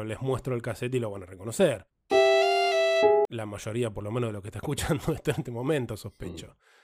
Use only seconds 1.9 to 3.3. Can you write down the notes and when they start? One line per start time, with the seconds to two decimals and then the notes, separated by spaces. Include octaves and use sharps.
2.11 G4 E5
2.42 F5
2.72 E5
3.03 G#4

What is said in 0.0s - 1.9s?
les muestro el cassette y lo van a reconocer.